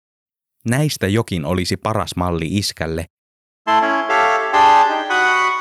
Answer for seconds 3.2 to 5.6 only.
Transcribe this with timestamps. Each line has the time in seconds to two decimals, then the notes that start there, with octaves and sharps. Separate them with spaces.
3.67 A3 E4 A5 C6
3.82 C#4 E4 C#5
4.09 G4 A4 C#5 E5 F5
4.53 D4 G4 G#4 G5 A5 C6
4.90 D#4
5.10 F#4 F#5 B5 C#6 D#6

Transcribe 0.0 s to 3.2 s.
Näistä jokin olisi paras malli iskälle,